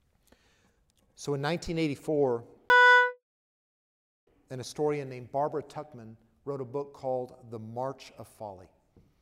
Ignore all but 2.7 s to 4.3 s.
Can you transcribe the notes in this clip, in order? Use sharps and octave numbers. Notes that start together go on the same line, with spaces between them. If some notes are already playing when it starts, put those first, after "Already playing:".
Already playing: B4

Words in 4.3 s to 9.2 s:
an historian named Barbara Tuchman wrote a book called The March of Folly.